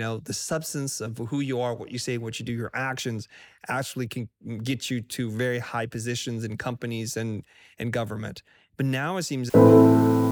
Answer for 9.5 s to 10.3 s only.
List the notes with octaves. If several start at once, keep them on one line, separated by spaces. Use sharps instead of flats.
A2 E3 A3 C4 B4
A4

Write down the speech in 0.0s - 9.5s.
know, the substance of who you are, what you say, what you do, your actions actually can get you to very high positions in companies and, and government. But now it seems